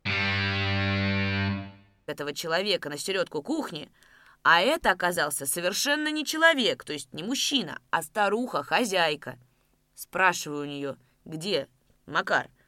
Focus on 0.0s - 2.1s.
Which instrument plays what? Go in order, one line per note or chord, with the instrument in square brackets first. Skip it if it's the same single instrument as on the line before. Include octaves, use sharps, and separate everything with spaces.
[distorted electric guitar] G2 G3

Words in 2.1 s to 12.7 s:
этого человека на середку кухни— а это оказался совершенно не человек, то есть не мужчина, а старуха-хозяйка. Спрашиваю у нее, где Макар?